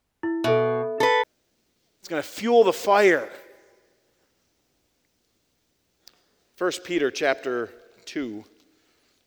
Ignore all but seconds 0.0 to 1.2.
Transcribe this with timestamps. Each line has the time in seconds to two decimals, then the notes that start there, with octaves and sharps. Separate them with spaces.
0.23 E4
0.44 B2 A4 E5
1.00 A4 B4